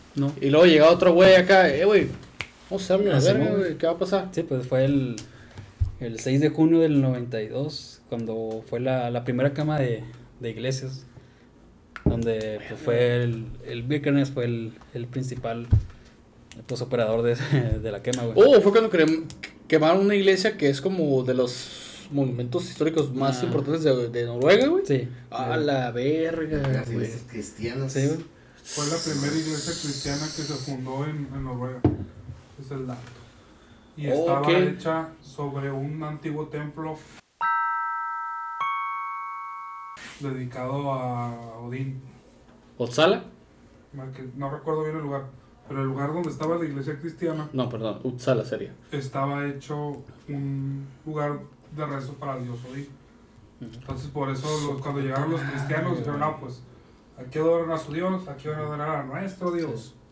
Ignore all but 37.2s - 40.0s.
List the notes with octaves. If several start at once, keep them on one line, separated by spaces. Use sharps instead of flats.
A#5 E6 G6 B6
C#6 C#7